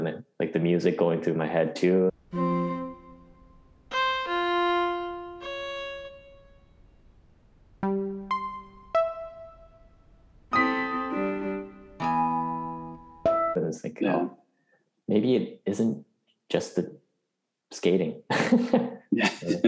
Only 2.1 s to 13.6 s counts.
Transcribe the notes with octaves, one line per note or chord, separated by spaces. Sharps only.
F3 C4 C5
C5
F4
C#5
G3
C6
E5
C4 A4 D#6 B6
G3 D4
E3 B3 G#5
E5